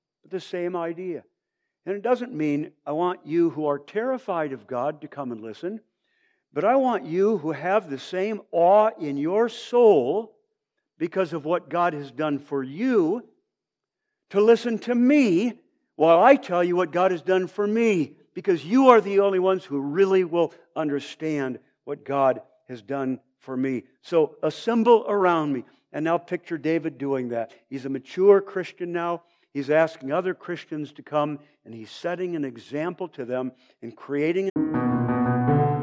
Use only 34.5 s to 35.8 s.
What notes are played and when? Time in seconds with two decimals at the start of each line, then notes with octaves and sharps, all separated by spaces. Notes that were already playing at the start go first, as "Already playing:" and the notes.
34.56 D#3
34.74 B2
34.91 A#2
35.08 B2
35.26 B2
35.48 D3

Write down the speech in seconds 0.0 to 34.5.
but the same idea. And it doesn't mean I want you who are terrified of God to come and listen, but I want you who have the same awe in your soul because of what God has done for you to listen to me while I tell you what God has done for me, because you are the only ones who really will understand what God has done for me. So assemble around me. And now picture David doing that. He's a mature Christian now. He's asking other Christians to come and he's setting an example to them and creating